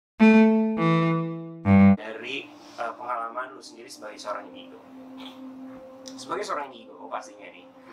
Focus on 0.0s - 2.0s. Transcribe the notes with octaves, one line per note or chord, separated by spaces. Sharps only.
A3
E3
G2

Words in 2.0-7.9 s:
dari uh, pengalaman lu sendiri sebagai seorang indigo. Sebagai seorang indigo pastinya nih,